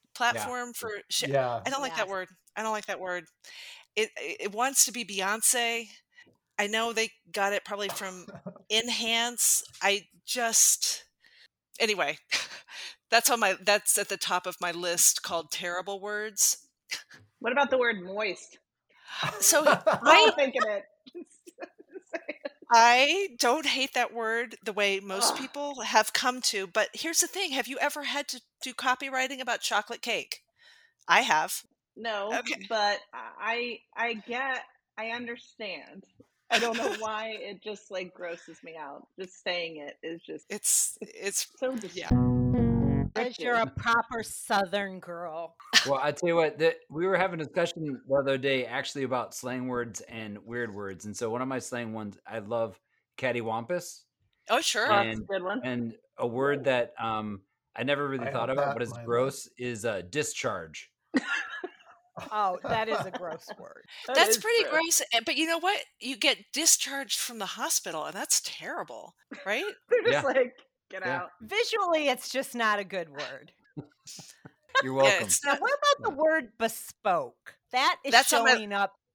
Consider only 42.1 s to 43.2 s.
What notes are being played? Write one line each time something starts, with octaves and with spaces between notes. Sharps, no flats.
F#1 B2 B3
F#1
B3
F#1 A#2 A#3
C#3